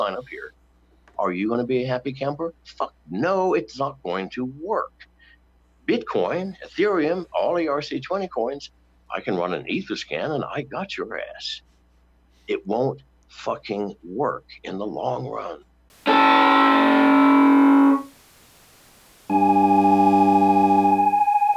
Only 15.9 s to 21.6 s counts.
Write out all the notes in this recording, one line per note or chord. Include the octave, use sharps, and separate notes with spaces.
C#4 A4
G2 G#5